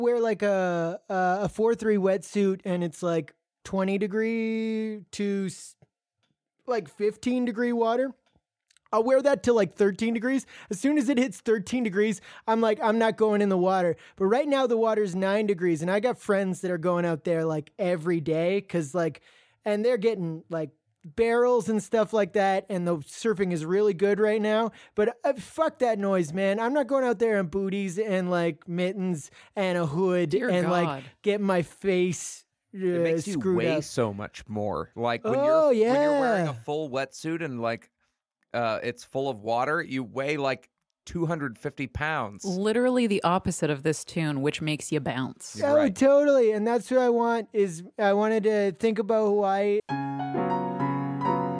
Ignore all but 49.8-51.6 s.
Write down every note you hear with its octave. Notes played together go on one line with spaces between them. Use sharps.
C#3 G#5
F#5
F#3 B3 F4
A#5
C#3 B5
B5
F#3 B3 F4 A#5